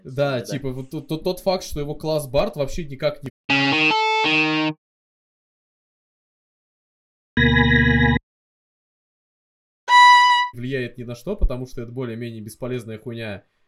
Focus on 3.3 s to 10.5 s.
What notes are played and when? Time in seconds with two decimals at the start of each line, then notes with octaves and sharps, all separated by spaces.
3.50 C#3
3.72 D#3
3.91 A4
4.24 D#3
7.37 D2 B2 A#3 G#5 B5 A#6
9.89 B5